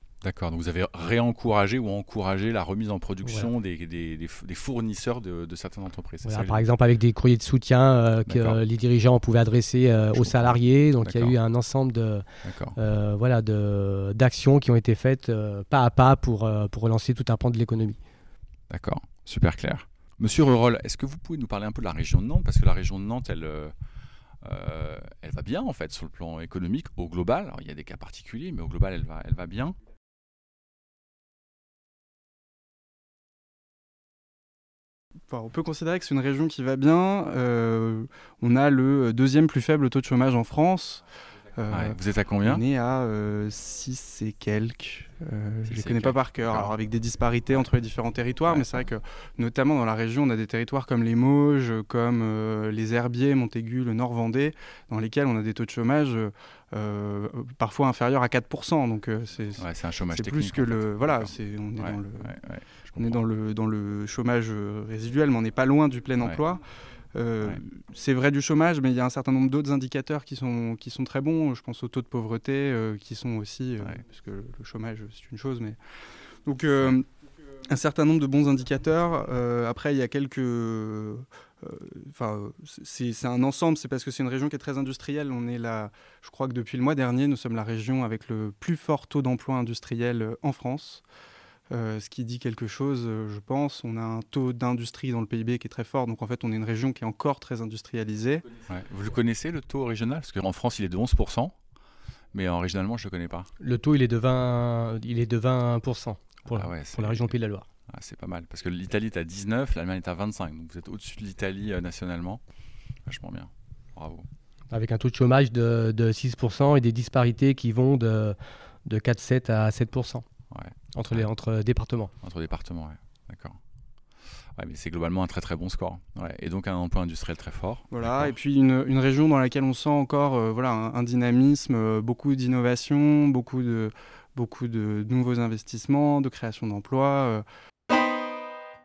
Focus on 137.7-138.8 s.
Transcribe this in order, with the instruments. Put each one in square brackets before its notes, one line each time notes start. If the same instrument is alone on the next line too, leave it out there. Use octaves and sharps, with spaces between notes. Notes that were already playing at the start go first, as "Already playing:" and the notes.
[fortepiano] B3 D#4 C5 G5 B5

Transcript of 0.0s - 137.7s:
D'accord, donc vous avez réencouragé ou encouragé la remise en production des, des, des, fournisseurs de, de, certaines entreprises. par exemple, avec des courriers de soutien euh, que les dirigeants pouvaient adresser euh, aux salariés. Donc il y a eu un ensemble de euh, voilà d'actions qui ont été faites pas à pas pour, pour relancer tout un pan de l'économie. D'accord, super clair. Monsieur Rurol, est-ce que vous pouvez nous parler un peu de la région de Nantes? Parce que la région de Nantes, elle, elle va bien en fait sur le plan économique au global. Alors, il y a des cas particuliers, mais au global, elle va, elle va bien. On peut considérer que c'est une région qui va bien. Euh, on a le deuxième plus faible taux de chômage en France. Euh, vous êtes à combien On est à 6 euh, et quelques. je ne les connais pas par cœur. Alors avec des disparités entre les différents territoires, mais c'est vrai que notamment dans la région, on a des territoires comme les Mauges, comme les Herbiers, Montaigu, le Nord Vendée, dans lesquels on a des taux de chômage parfois inférieurs à 4%. Donc c'est un chômage plus que le voilà, on est dans le on est dans le, dans le chômage résiduel, mais on n'est pas loin du plein emploi. Euh, c'est vrai du chômage, mais il y a un certain nombre d'autres indicateurs qui sont, qui sont très bons. Je pense au taux de pauvreté, euh, qui sont aussi, euh, parce que le chômage c'est une chose, mais donc un certain nombre de bons indicateurs. après, il y a quelques, enfin, c'est un ensemble. C'est parce que c'est une région qui est très industrielle. On est là, je crois que depuis le mois dernier, nous sommes la région avec le plus fort taux d'emploi industriel en France. Euh, ce qui dit quelque chose, euh, je pense. On a un taux d'industrie dans le PIB qui est très fort, donc en fait on est une région qui est encore très industrialisée. Vous le connaissez le taux régional? Parce qu'en France il est de 11%, mais en régionalement je ne le connais pas. Le taux il est de 20%, il est de 20% pour, ah la région Pays de la Loire. Ah, c'est pas mal, parce que l'Italie est à 19, l'Allemagne est à 25, donc vous êtes au-dessus de l'Italie euh, nationalement. Vachement bien, bravo. Avec un taux de chômage de, 6% et des disparités qui vont de, de 4,7 à 7%. Entre, les, entre départements. Entre départements, ouais. D'accord. Ouais, mais c'est globalement un très très bon score. Ouais. Et donc un emploi industriel très fort. Voilà, et puis une, une, région dans laquelle on sent encore euh, voilà, un, dynamisme, euh, beaucoup d'innovation, beaucoup de, beaucoup de nouveaux investissements, de création d'emplois.